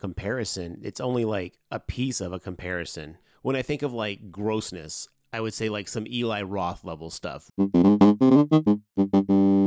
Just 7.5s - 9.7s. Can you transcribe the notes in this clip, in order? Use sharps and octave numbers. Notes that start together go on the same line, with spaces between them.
G2
F2
G2
G#2
G2
G#2
C3
C3
D3
D#3
G#2
G2
G2
G2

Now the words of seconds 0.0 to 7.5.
comparison, it's only like a piece of a comparison. When I think of like grossness, I would say like some Eli Roth level stuff